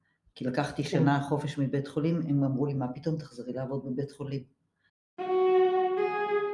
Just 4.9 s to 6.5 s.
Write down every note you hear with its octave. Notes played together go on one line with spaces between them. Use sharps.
F#4
G#4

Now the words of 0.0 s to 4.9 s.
כי לקחתי כן. שנה חופש מבית חולים, הם אמרו לי, מה פתאום תחזרי לעבוד בבית חולים?